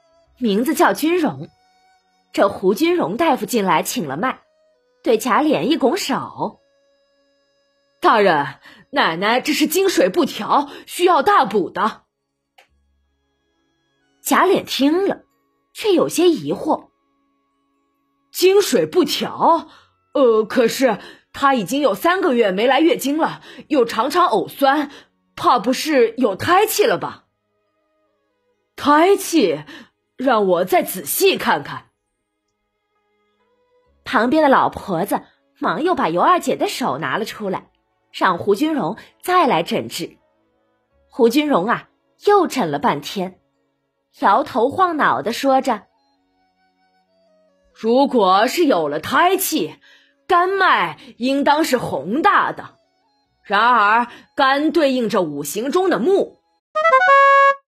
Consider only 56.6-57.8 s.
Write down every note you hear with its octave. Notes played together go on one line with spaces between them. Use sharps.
D#5
E5
C5
F#5
C#5